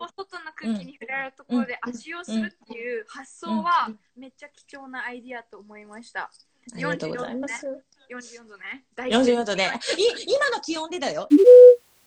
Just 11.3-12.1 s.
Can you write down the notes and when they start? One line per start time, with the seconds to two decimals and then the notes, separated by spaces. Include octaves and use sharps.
11.31 D4
11.38 G4
11.45 B4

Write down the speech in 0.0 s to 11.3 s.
歩外の空気に触れるところで足をするっていう発想はめっちゃ貴重なアイディアと思いました。ありがとうございます。44度ね。44度で、い 今の気温でだよ。